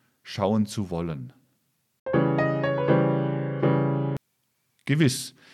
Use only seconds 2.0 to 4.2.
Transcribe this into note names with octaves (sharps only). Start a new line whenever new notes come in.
C5
C#3 E3 G3 C#5
D#5
C#5
B4
C#3 E3 G3 C5
C#3 E3 G3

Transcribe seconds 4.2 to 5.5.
Gewiss,